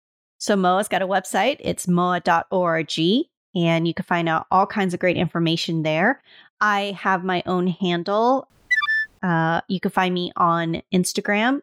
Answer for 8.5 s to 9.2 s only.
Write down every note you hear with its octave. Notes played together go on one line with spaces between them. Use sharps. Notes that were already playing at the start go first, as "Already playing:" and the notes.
B6
A6
D6
A6